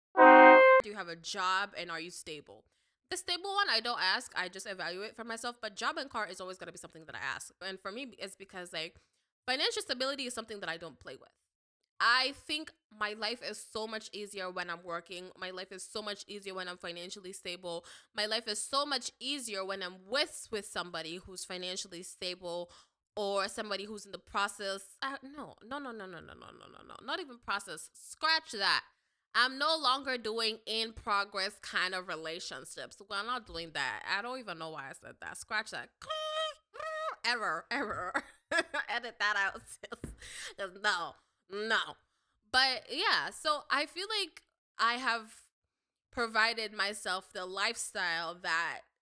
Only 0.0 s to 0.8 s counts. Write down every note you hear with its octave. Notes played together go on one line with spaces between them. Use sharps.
C4 D#4 F#4 C5